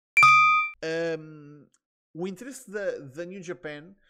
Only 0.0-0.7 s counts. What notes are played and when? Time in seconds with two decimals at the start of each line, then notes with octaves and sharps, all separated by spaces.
0.17 D7
0.23 D#6
0.28 D7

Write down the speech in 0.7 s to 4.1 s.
Um, o interesse da, da New Japan